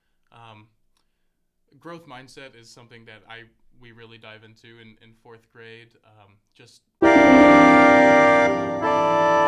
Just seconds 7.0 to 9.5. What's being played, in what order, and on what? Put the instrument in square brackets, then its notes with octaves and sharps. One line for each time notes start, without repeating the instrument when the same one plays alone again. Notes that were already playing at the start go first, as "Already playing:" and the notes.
[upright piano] E4 [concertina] G4 A#4 D5 F5
[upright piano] D4
C4
D4
[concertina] E4 A4 D5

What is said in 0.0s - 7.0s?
Um, growth mindset is something that I we really dive into in, in fourth grade. Um, just